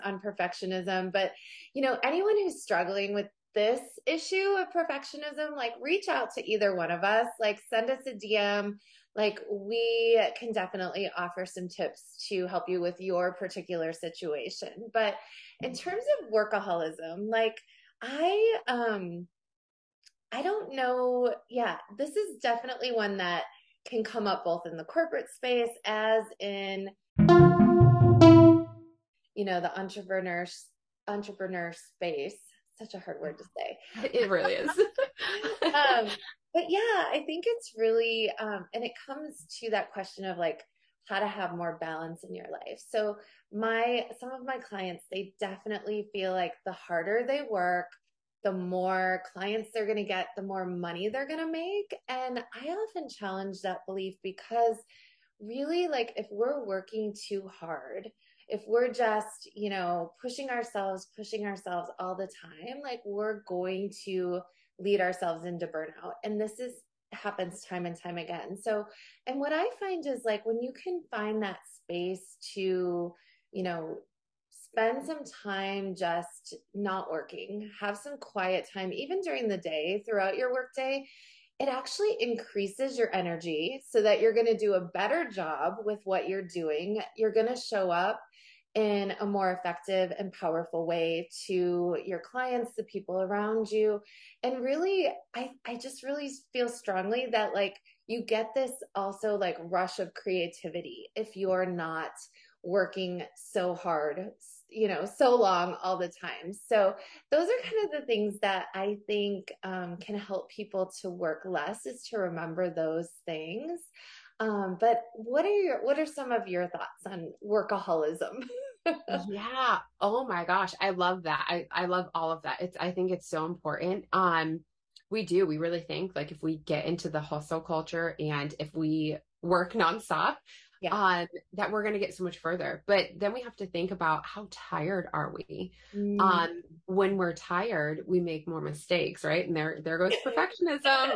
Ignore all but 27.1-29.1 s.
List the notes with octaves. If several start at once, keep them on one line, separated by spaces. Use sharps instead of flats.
E3 G#3
F4
D3 F3
G#3 B3
B2 D3
A2 C3
E4